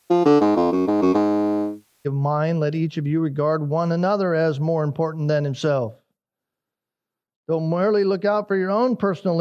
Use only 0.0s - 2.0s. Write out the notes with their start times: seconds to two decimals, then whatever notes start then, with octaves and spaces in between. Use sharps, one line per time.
0.10 F3
0.25 D3
0.41 G#2
0.56 F2
0.72 F#2
0.88 G#2
1.02 F#2
1.15 G#2